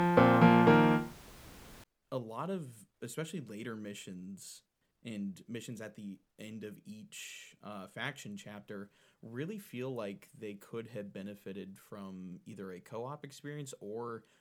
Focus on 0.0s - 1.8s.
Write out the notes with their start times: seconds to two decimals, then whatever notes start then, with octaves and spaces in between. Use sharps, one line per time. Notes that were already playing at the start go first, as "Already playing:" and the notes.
Already playing: F3
0.17 A#2 C4
0.41 F3 A#3
0.67 D#3 A#3